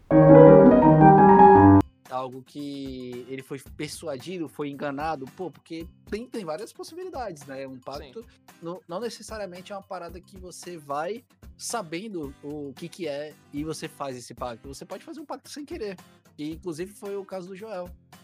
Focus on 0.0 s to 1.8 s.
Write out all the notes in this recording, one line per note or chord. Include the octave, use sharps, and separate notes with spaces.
D#3 C#5
C#5
C#4
B4
G3 A#4
C#5
B3
D#5
D#3 A#5
G3 G5
G3 G#5
A#5
G3 G#5
G2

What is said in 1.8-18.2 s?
algo que ele foi persuadido, foi enganado? Pô, porque tem, tem várias possibilidades, né? Um pacto não, não necessariamente é uma parada que você vai sabendo o que que é e você faz esse pacto. Você pode fazer um pacto sem querer. E inclusive foi o caso do Joel.